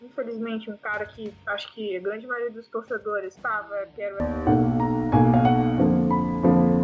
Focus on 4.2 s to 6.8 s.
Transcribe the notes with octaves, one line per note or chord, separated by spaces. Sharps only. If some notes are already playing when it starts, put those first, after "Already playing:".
Already playing: D#2 D#3 B3 D5
B1 B2 A#3 F#5
A#5
B1 B2 A#3 G#5
F5
F#5
F2 D3 F3 A#3
B5
F2 D3 F3 A#3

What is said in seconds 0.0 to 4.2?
Infelizmente, um cara que acho que a grande maioria dos torcedores estava, que era o